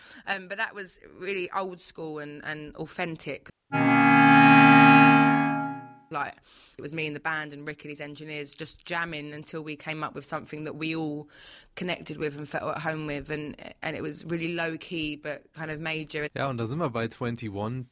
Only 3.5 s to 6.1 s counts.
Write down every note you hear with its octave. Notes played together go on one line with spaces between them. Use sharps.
B2 D#3 A#3 C4 C#4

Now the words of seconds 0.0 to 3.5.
Um, but that was really old school and, and authentic.